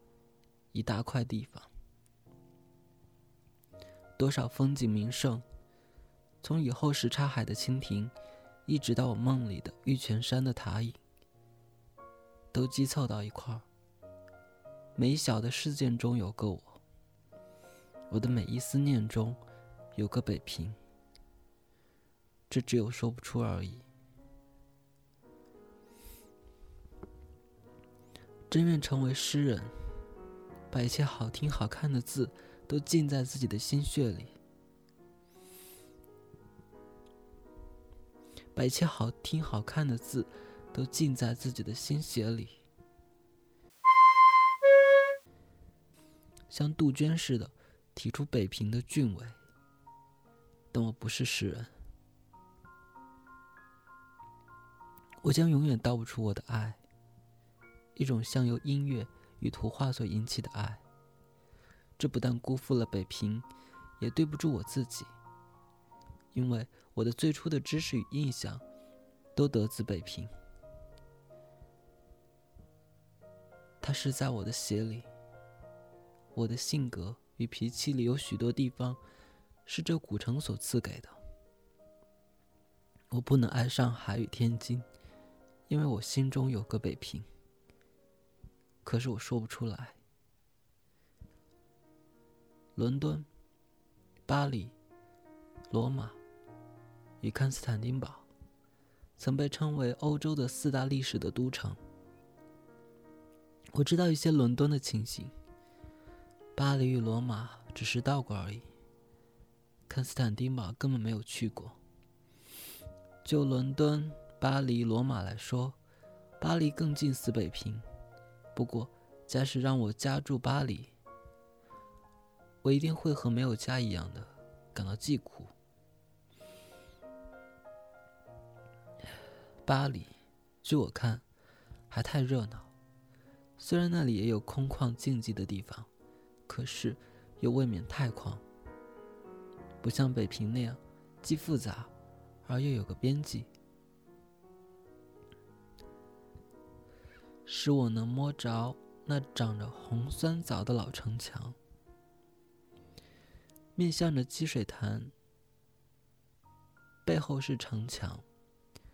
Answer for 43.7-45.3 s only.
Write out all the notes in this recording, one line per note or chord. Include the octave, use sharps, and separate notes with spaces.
C6
C#5